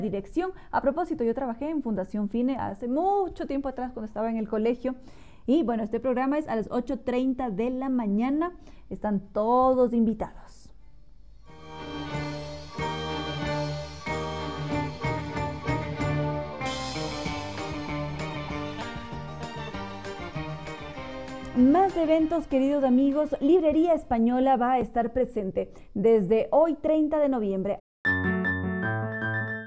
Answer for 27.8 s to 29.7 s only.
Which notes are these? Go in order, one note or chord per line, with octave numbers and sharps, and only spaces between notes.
F#2 A6
F#3 A3 A6
F#2 A6
F#3 A3
A2 G6
A3
A6
A2 G6
A6
A3
A6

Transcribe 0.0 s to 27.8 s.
dirección. A propósito, yo trabajé en Fundación Fine hace mucho tiempo atrás cuando estaba en el colegio. Y bueno, este programa es a las 8.30 de la mañana. Están todos invitados. Más eventos, queridos amigos. Librería Española va a estar presente desde hoy 30 de noviembre